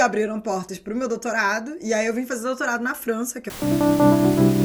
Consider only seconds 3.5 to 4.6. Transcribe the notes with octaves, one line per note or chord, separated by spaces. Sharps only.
C2 C3 G3 D4
E4
D4
C2 C3 G3 D4
E4
F#4
C2 C3 G3 E4